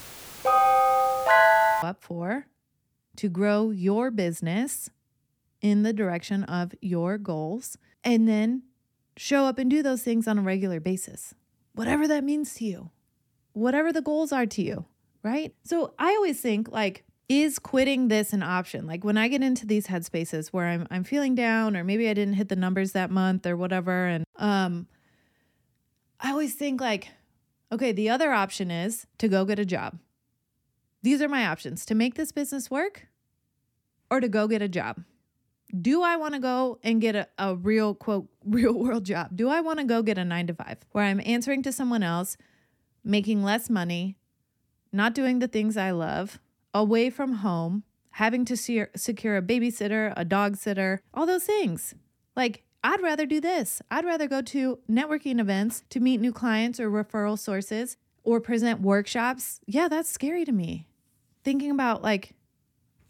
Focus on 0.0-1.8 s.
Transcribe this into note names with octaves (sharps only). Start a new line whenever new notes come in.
C5 G5 D#6
E5 A5 C6 F#6 G#6 B6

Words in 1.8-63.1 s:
up for to grow your business in the direction of your goals and then show up and do those things on a regular basis. Whatever that means to you. Whatever the goals are to you, right? So I always think like is quitting this an option? Like when I get into these headspaces where I'm I'm feeling down or maybe I didn't hit the numbers that month or whatever and um I always think like okay, the other option is to go get a job. These are my options to make this business work or to go get a job. Do I want to go and get a, a real quote real world job? Do I want to go get a 9 to 5 where I'm answering to someone else, making less money, not doing the things I love? away from home, having to see, secure a babysitter, a dog sitter, all those things. Like, I'd rather do this. I'd rather go to networking events to meet new clients or referral sources or present workshops. Yeah, that's scary to me. Thinking about like